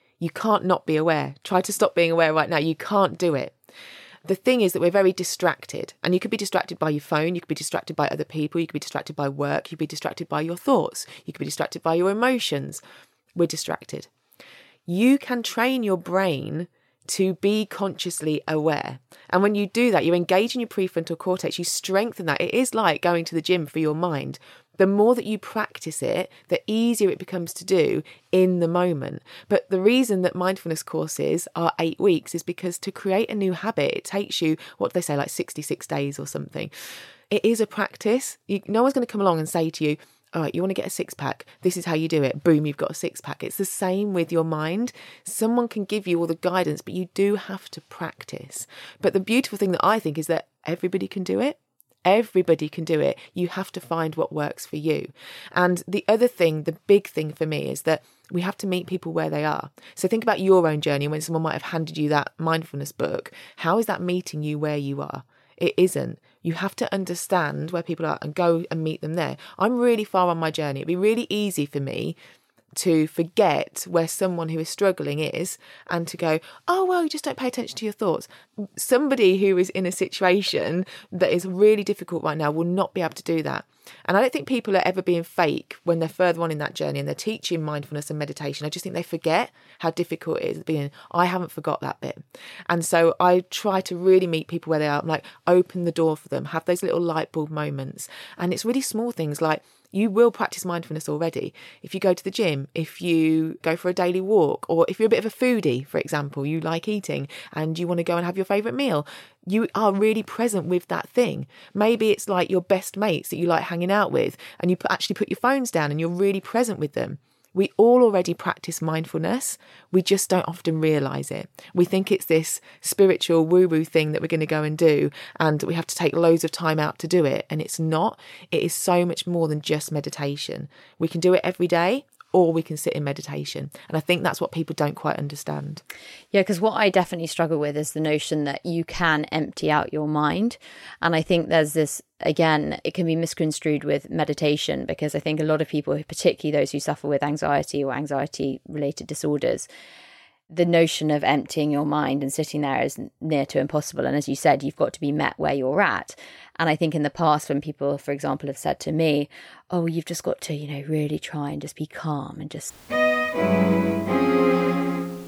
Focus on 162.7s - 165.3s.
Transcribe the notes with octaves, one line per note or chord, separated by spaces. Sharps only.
B3 D#5
G2 F#3 G#3 C#4 E4 B4
F3 C4 C#4 G#4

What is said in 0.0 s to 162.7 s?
You can't not be aware. Try to stop being aware right now. You can't do it. The thing is that we're very distracted, and you could be distracted by your phone, you could be distracted by other people, you could be distracted by work, you could be distracted by your thoughts, you could be distracted by your emotions. We're distracted. You can train your brain to be consciously aware. And when you do that, you engage in your prefrontal cortex, you strengthen that. It is like going to the gym for your mind. The more that you practice it, the easier it becomes to do in the moment. But the reason that mindfulness courses are eight weeks is because to create a new habit, it takes you, what do they say, like 66 days or something. It is a practice. You, no one's going to come along and say to you, all right, you want to get a six pack. This is how you do it. Boom, you've got a six pack. It's the same with your mind. Someone can give you all the guidance, but you do have to practice. But the beautiful thing that I think is that everybody can do it. Everybody can do it. You have to find what works for you. And the other thing, the big thing for me is that we have to meet people where they are. So think about your own journey when someone might have handed you that mindfulness book. How is that meeting you where you are? It isn't. You have to understand where people are and go and meet them there. I'm really far on my journey. It'd be really easy for me to forget where someone who is struggling is and to go, oh, well, you just don't pay attention to your thoughts. Somebody who is in a situation that is really difficult right now will not be able to do that. And I don't think people are ever being fake when they're further on in that journey and they're teaching mindfulness and meditation. I just think they forget how difficult it is being, I haven't forgot that bit. And so I try to really meet people where they are, I'm like open the door for them, have those little light bulb moments. And it's really small things like, you will practice mindfulness already. If you go to the gym, if you go for a daily walk, or if you're a bit of a foodie, for example, you like eating and you want to go and have your favourite meal, you are really present with that thing. Maybe it's like your best mates that you like hanging out with, and you actually put your phones down and you're really present with them. We all already practice mindfulness. We just don't often realize it. We think it's this spiritual woo woo thing that we're going to go and do, and we have to take loads of time out to do it. And it's not. It is so much more than just meditation. We can do it every day or we can sit in meditation. And I think that's what people don't quite understand. Yeah, because what I definitely struggle with is the notion that you can empty out your mind. And I think there's this, again, it can be misconstrued with meditation because I think a lot of people, particularly those who suffer with anxiety or anxiety related disorders, the notion of emptying your mind and sitting there is near to impossible. And as you said, you've got to be met where you're at. And I think in the past, when people, for example, have said to me, Oh, you've just got to, you know, really try and just be calm and just